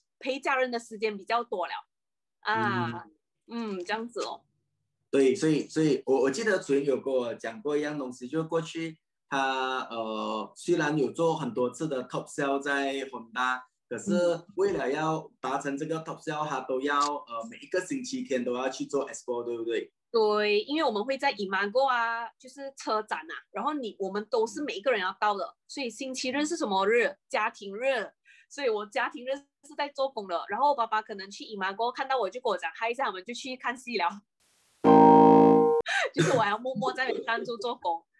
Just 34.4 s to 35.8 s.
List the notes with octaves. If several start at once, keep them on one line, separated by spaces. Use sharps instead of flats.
A1 A#4 G5 C6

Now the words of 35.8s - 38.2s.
就是我还要默默在当中做工